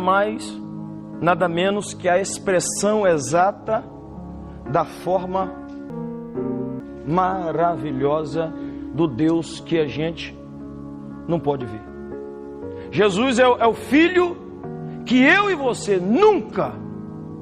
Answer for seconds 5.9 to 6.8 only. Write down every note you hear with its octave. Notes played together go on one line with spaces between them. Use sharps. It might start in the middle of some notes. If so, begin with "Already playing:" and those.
Already playing: E3 A#3
C3 G3 A#3